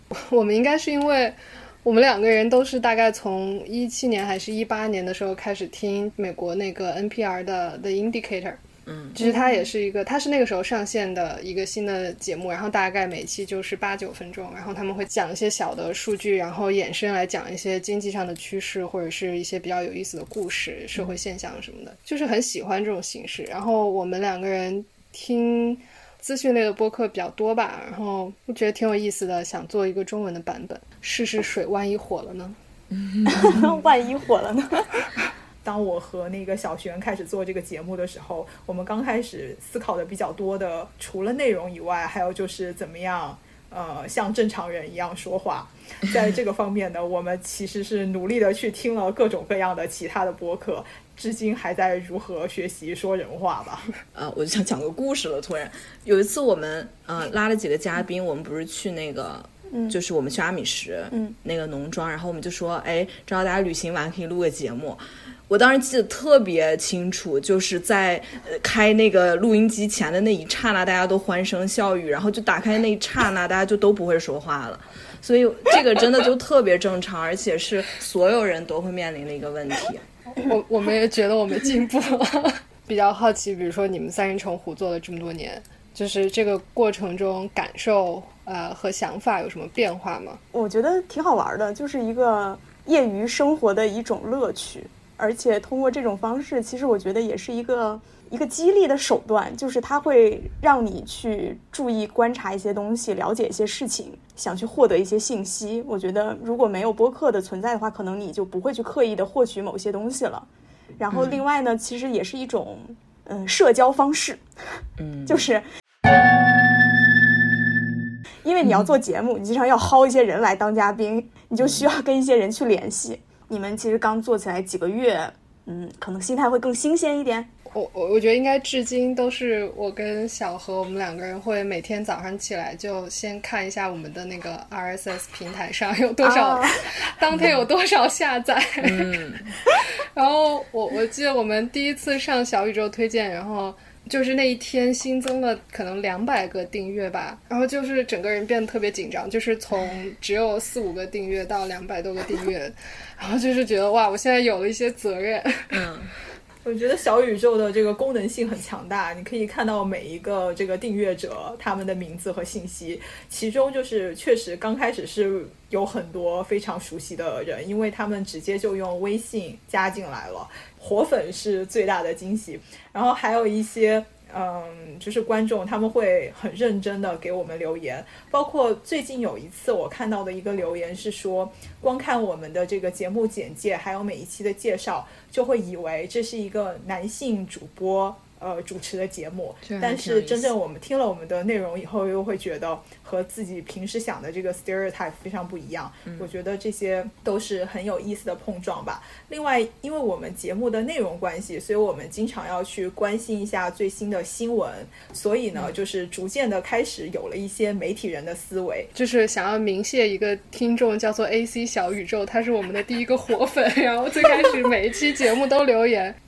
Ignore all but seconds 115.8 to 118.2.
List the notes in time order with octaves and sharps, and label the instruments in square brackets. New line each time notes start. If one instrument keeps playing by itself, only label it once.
[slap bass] A#2 E3 B3 [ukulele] C#5 F#5 G5 [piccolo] A6